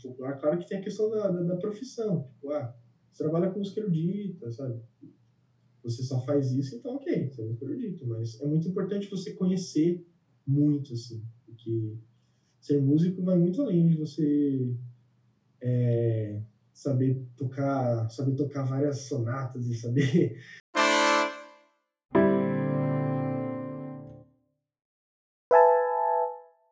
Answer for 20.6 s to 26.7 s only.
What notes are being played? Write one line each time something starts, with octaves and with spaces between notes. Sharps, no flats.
A3 D4 E4 C5 D5
A#2 D3 G3 C4 E4
B4 E5 G#5 A5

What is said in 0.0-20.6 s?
popular. Claro que tem a questão da, da, da profissão, tipo, ah, você trabalha com música erudita, sabe? Você só faz isso, então ok, você é músico erudito, mas é muito importante você conhecer muito, assim, porque ser músico vai muito além de você é, saber tocar saber tocar várias sonatas e saber